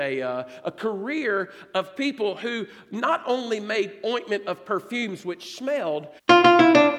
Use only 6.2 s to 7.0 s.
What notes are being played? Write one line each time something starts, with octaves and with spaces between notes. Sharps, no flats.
F4
F4
E4
D4